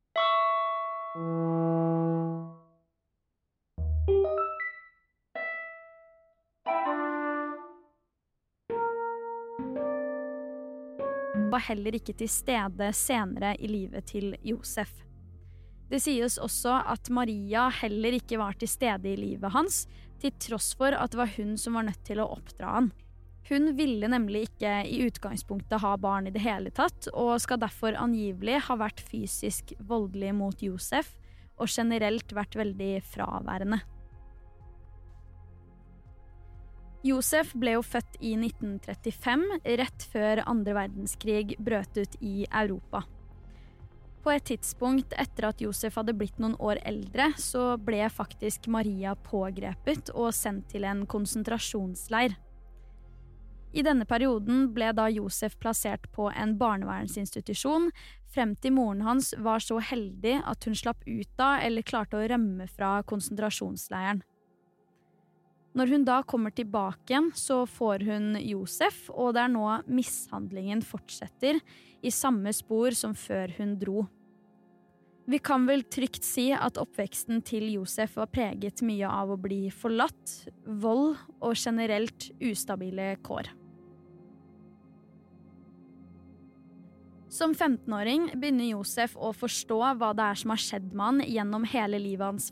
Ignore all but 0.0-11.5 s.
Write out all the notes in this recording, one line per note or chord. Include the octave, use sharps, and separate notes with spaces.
E5 C#6 E6
E3
D#2
G4
D#5
E6
B6
E5
E4 E5 G5 B5
D4 E4 F4
A#4
C4
D5
C#5
G#3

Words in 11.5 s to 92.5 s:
var heller ikke til stede senere i livet til Josef. Det sies også at Maria heller ikke var til stede i livet hans, til tross for at det var hun som var nødt til å oppdra han. Hun ville nemlig ikke i utgangspunktet ha barn i det hele tatt, og skal derfor angivelig ha vært fysisk voldelig mot Josef, og generelt vært veldig fraværende. Josef ble jo født i 1935, rett før andre verdenskrig brøt ut i Europa. På et tidspunkt etter at Josef hadde blitt noen år eldre, så ble faktisk Maria pågrepet og sendt til en konsentrasjonsleir. I denne perioden ble da Josef plassert på en barnevernsinstitusjon, frem til moren hans var så heldig at hun slapp ut da eller klarte å rømme fra konsentrasjonsleiren. Når hun da kommer tilbake igjen, så får hun Josef, og det er nå mishandlingen fortsetter, i samme spor som før hun dro. Vi kan vel trygt si at oppveksten til Josef var preget mye av å bli forlatt, vold og generelt ustabile kår. Som 15-åring begynner Josef å forstå hva det er som har skjedd med han gjennom hele livet hans